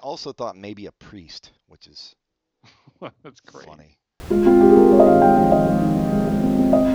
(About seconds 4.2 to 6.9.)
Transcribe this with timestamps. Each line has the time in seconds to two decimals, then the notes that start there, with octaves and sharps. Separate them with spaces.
4.30 G#3 F4
4.46 C4 F4
4.61 G#3 G4
4.69 G#4
4.76 G#3 A#4
4.91 G#3 C#5
5.00 D#5
5.06 D#3 F5
5.21 G#3 G5
5.36 F2 F5
5.51 D#3 D#5
5.67 G#3
5.82 D#3
5.97 D#3
6.12 G#3
6.27 G#3
6.43 C4
6.58 C4
6.73 D#5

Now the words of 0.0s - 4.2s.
also thought maybe a priest, which is That's great. funny.